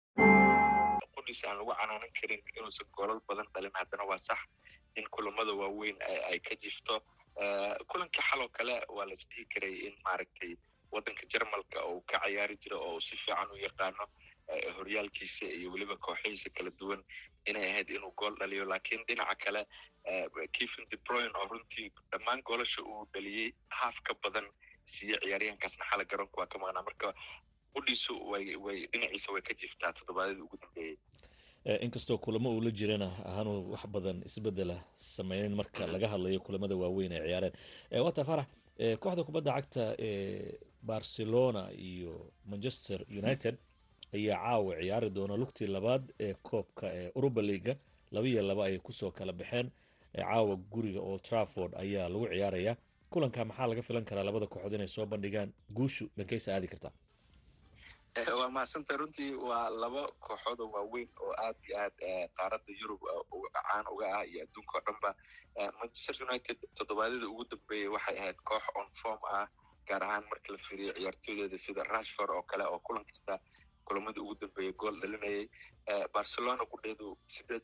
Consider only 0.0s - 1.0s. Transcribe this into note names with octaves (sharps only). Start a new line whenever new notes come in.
D2 G3 A3 C4 G#5 A5 C7